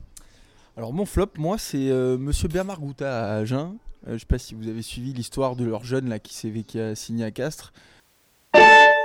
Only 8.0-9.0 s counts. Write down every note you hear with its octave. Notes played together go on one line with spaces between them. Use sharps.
A4 D5 A5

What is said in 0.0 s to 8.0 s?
Alors mon flop, moi c'est Monsieur Bernard Gouta à Agen. je sais pas si vous avez suivi l'histoire de leur jeune là qui, qui a signé à Castres.